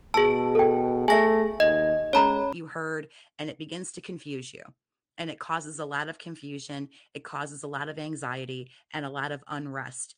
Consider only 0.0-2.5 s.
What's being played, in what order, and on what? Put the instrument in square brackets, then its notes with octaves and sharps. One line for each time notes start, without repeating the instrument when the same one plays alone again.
[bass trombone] B2 [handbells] G#4 A5 [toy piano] E6
[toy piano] A4 G5
[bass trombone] A3 [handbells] G#4 A#6 [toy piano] E5 G#5
[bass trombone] D#2 [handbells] D#5
[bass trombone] G#3 [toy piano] C#4 A#5 [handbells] C#5 B5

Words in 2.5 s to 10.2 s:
you heard, and it begins to confuse you. And it causes a lot of confusion, it causes a lot of anxiety and a lot of unrest.